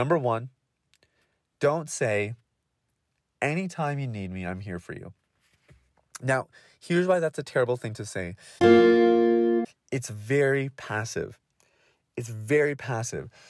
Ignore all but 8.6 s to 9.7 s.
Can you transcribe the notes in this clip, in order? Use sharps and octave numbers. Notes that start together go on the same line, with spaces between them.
A#3 F4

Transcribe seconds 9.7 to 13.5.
it's very passive. It's very passive.